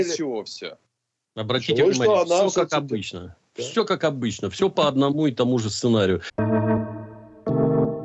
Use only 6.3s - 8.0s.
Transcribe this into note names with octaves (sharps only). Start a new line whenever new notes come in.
A2 A3 D#4
C3 D#3 A3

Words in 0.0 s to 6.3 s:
с чего все? Обратите что внимание, она, все как обычно. Все как обычно. Все по одному и тому же сценарию.